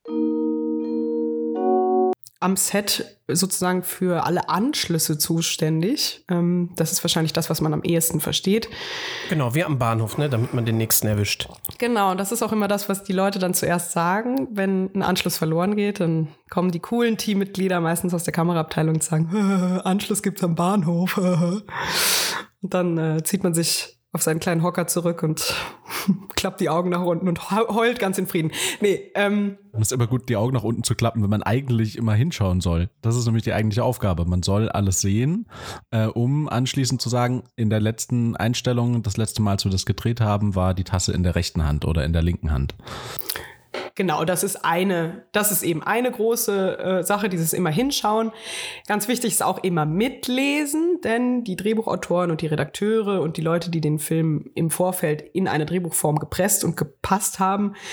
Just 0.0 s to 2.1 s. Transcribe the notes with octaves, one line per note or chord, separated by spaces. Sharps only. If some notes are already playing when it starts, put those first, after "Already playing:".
A#3 D#4 A#4
A#3 D#4 A#4
A#3 C#4 F#4 C#5 F#5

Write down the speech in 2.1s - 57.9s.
am Set sozusagen für alle Anschlüsse zuständig. Ähm, das ist wahrscheinlich das, was man am ehesten versteht. Genau, wie am Bahnhof, ne, damit man den nächsten erwischt. Genau, das ist auch immer das, was die Leute dann zuerst sagen. Wenn ein Anschluss verloren geht, dann kommen die coolen Teammitglieder meistens aus der Kameraabteilung und sagen, Anschluss gibt's am Bahnhof. und dann äh, zieht man sich auf seinen kleinen Hocker zurück und klappt die Augen nach unten und heult ganz in Frieden. Nee, ähm. Es ist immer gut, die Augen nach unten zu klappen, wenn man eigentlich immer hinschauen soll. Das ist nämlich die eigentliche Aufgabe. Man soll alles sehen, äh, um anschließend zu sagen, in der letzten Einstellung, das letzte Mal, als wir das gedreht haben, war die Tasse in der rechten Hand oder in der linken Hand. Genau, das ist eine, das ist eben eine große äh, Sache, dieses immer hinschauen. Ganz wichtig ist auch immer mitlesen, denn die Drehbuchautoren und die Redakteure und die Leute, die den Film im Vorfeld in eine Drehbuchform gepresst und gepasst haben,